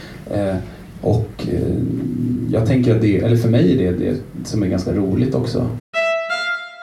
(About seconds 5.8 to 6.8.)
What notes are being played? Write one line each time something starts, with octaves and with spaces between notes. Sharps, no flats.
E5
F5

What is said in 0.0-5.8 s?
Eh, Och eh, jag tänker att det, eller för mig är det det som är ganska roligt också.